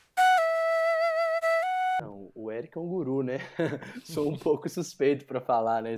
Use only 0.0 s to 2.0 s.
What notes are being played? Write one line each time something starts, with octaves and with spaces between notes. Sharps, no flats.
F#5
E5
E5
F#5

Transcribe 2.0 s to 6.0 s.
Não, o Eric é um guru, né? Sou um pouco suspeito para falar, né?